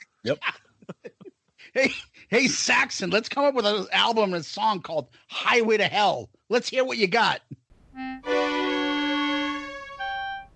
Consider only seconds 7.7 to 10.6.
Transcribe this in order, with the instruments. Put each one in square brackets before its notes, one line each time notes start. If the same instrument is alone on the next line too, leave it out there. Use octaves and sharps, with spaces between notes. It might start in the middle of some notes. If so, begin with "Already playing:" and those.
[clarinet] C4
[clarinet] D4 [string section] F#4 B4 D5
[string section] C#5
[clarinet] G5